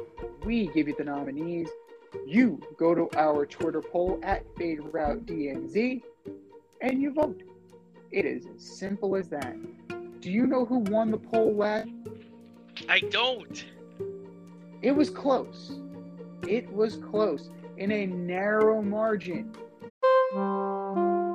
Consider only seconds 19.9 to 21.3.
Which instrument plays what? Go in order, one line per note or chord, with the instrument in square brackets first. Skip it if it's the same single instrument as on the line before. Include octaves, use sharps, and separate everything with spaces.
[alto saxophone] C5
G3
F4